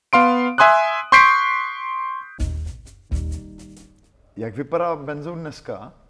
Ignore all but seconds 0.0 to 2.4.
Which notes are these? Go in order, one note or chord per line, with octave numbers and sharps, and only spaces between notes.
B3 F5 C6 D7
E5 G#5 C6 D#6 F#6
C6 C#6 G6 B6 C7 D7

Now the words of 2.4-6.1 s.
Jak vypadá benzon dneska?